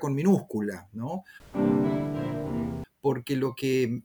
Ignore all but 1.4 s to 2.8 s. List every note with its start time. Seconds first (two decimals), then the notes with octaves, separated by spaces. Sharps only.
1.53 G2 C3 E3 G3 A#3 D4
1.69 D3
1.83 D3 E3 A3 E4
2.13 A#2 F3 C4 E4 A#4
2.43 E2 C3 E3 A#3